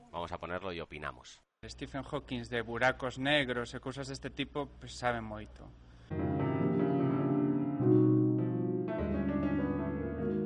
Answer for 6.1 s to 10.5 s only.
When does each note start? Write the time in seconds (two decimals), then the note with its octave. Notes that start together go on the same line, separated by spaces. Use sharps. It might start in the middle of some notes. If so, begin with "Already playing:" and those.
Already playing: F2 C3 D#3 F3 F#3 G#3
6.19 C#3
6.39 C3
6.60 F3 A#3 D4 G4
6.79 C#3
7.00 C3
7.10 D3
7.19 C#3
7.79 B2 G3 C4 D#4 F#4
8.38 F3
8.88 A3
8.98 D#2 D3 G3 G#3
9.14 C#4
9.28 D4
9.43 C#4
9.58 B3
9.78 A3
9.97 A#3
10.18 D#3 G#3 A#3 B3 D#4 F#4